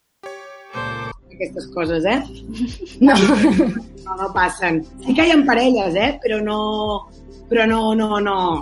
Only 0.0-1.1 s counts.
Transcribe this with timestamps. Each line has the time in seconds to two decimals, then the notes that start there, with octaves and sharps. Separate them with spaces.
0.23 G4 C#5
0.73 C#2 A#2 A4 C5 D6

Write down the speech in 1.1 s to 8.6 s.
aquestes coses, eh? No. No, no passen. Sí que hi ha parelles, eh? Però no... Però no, no, no.